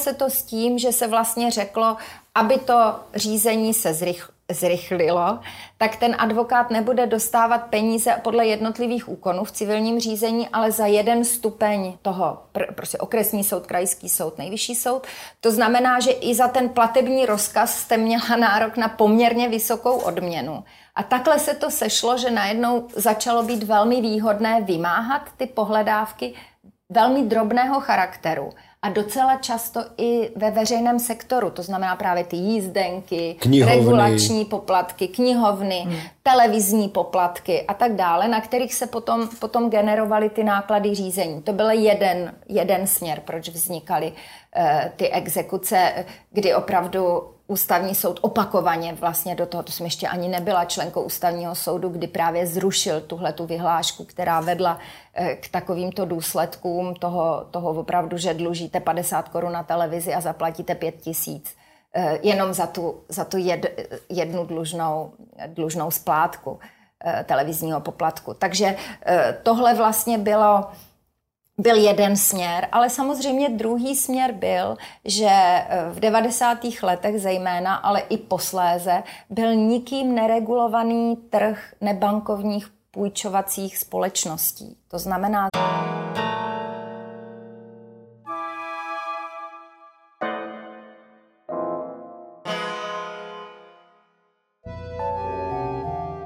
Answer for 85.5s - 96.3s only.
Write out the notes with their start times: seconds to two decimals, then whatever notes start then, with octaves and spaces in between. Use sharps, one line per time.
85.53 E3 F#3 G#3 A#3
86.15 A#2 A3 A#5
88.26 E4 G#5 D6
90.21 A3 E4 C5 D5 D#5 F#5
91.49 F2 A#2 E3 D#5 F5 C6
92.45 F3 G#3 B3
94.66 G#1 F2 A#2 B4 E5
94.99 C#5 A5
95.15 F#2 G4 G#5
95.51 B1 C3 F#5
95.83 E2 D3 G4 F5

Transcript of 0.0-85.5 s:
se to s tím, že se vlastně řeklo, aby to řízení se zrychlilo, zrychlilo, tak ten advokát nebude dostávat peníze podle jednotlivých úkonů v civilním řízení, ale za jeden stupeň toho, pr- prostě okresní soud, krajský soud, nejvyšší soud. To znamená, že i za ten platební rozkaz jste měla nárok na poměrně vysokou odměnu. A takhle se to sešlo, že najednou začalo být velmi výhodné vymáhat ty pohledávky velmi drobného charakteru a docela často i ve veřejném sektoru, to znamená právě ty jízdenky, knihovny. regulační poplatky, knihovny, hmm. televizní poplatky a tak dále, na kterých se potom, potom generovaly ty náklady řízení. To byl jeden, jeden směr, proč vznikaly uh, ty exekuce, kdy opravdu ústavní soud opakovaně vlastně do toho, to jsem ještě ani nebyla členkou ústavního soudu, kdy právě zrušil tuhle tu vyhlášku, která vedla eh, k takovýmto důsledkům toho, toho opravdu, že dlužíte 50 korun na televizi a zaplatíte 5 tisíc eh, jenom za tu, za tu jed, jednu dlužnou, dlužnou splátku eh, televizního poplatku. Takže tohle vlastně bylo byl jeden směr, ale samozřejmě druhý směr byl, že eh, v 90. letech zejména, ale i posléze, byl nikým neregulovaný trh nebankovních půjčovacích společností. To znamená